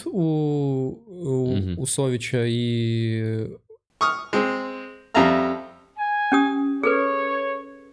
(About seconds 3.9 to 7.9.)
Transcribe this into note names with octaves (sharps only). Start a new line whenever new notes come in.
C#6 D#6 F6
G#3 C4
F2 G3 E5 F5 A#5 F6
G#5
C#4 G4 D#6
G#4 A4 B4 C#5